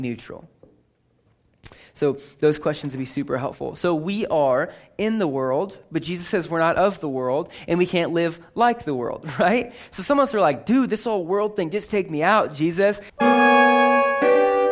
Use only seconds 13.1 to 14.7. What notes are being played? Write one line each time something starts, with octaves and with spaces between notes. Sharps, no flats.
A#3 B3 C#5 G#5
D4 G4 B4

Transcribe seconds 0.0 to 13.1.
neutral. So those questions would be super helpful. So we are in the world, but Jesus says we're not of the world, and we can't live like the world, right? So some of us are like, dude, this whole world thing, just take me out, Jesus.